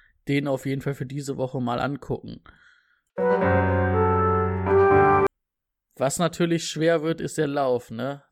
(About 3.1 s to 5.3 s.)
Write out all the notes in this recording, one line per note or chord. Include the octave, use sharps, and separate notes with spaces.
F#3 B4
G3
F#2 F#3 C5
C5
A4
G2 G3 G4
D2 D3